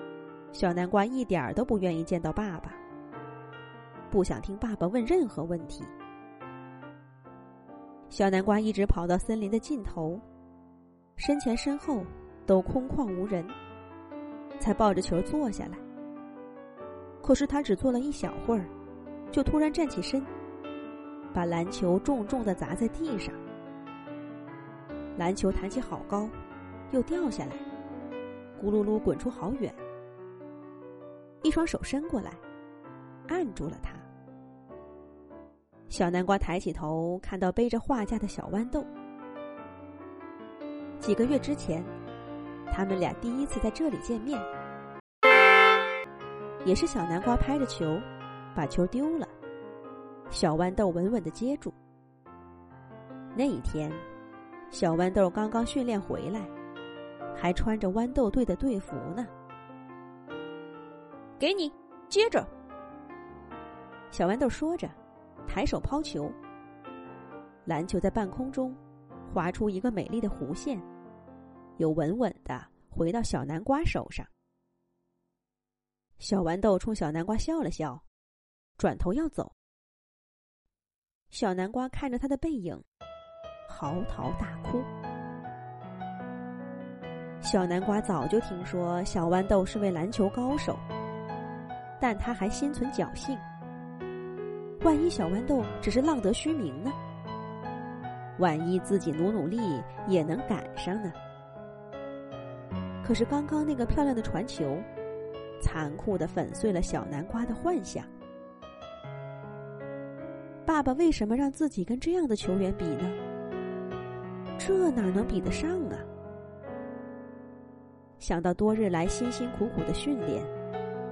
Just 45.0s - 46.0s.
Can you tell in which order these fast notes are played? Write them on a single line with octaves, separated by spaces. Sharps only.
A4 C5 G3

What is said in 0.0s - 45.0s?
小南瓜一点都不愿意见到爸爸，不想听爸爸问任何问题。小南瓜一直跑到森林的尽头，身前身后都空旷无人，才抱着球坐下来。可是他只坐了一小会儿，就突然站起身，把篮球重重的砸在地上。篮球弹起好高，又掉下来，咕噜噜滚出好远。一双手伸过来，按住了他。小南瓜抬起头，看到背着画架的小豌豆。几个月之前，他们俩第一次在这里见面，